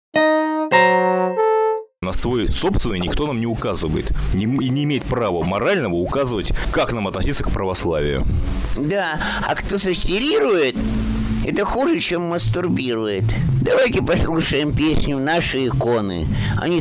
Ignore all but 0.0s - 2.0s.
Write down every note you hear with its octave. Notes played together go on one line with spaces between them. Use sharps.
D#4 D#5
F#3 C5 A#5
A4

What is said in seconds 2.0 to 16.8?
нас свой собственный, никто нам не указывает. Не- и не имеет права морального указывать, как нам относиться к православию. Да, а кто сатирирует, это хуже, чем мастурбирует. Давайте послушаем песню «Наши иконы». Они